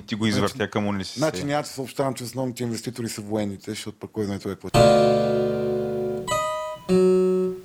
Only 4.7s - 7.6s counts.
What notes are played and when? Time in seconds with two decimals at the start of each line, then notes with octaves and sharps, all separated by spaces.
4.74 D2 B2 D3 D4 F4 A5
6.28 D#5 B5
6.89 F#3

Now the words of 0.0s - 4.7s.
Ти го извъртя значи, към университет. Значи няма да съобщавам, че основните инвеститори са военните, защото пък кой знае това какво